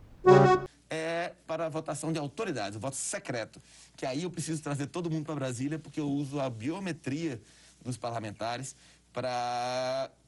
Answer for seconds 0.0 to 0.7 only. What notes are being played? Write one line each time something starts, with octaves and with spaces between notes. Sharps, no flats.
C#3 G3 F#4
F#4